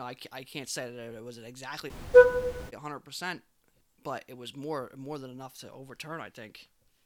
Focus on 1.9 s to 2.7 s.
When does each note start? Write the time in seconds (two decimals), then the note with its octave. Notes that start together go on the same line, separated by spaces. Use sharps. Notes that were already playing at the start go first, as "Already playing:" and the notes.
2.14 B4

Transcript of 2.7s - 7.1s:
100%, but it was more more than enough to overturn. I think.